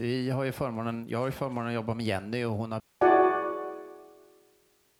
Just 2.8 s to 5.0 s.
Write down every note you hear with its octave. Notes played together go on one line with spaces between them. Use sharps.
E4 F#4 G#4 D5 F#5 G#5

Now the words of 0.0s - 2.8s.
Vi har ju förmånen, jag har ju förmånen att jobba med Jenny och hon har